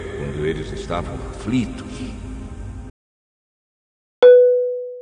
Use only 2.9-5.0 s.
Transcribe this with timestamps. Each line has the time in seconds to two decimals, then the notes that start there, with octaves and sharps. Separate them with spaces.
4.22 B4